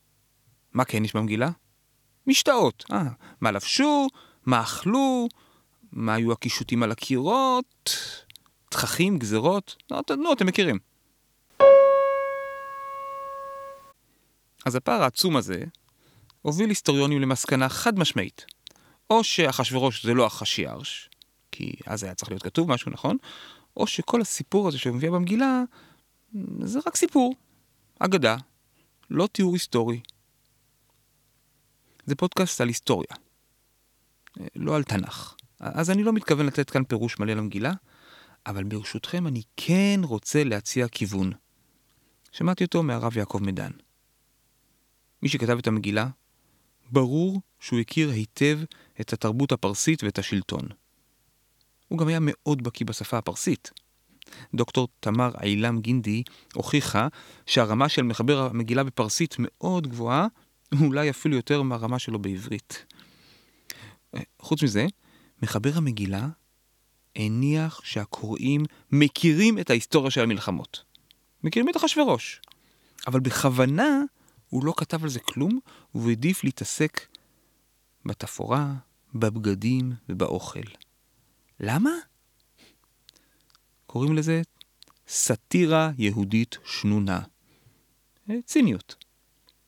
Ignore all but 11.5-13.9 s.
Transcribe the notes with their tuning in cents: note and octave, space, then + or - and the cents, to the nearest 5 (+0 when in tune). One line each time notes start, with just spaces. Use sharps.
C#5 -20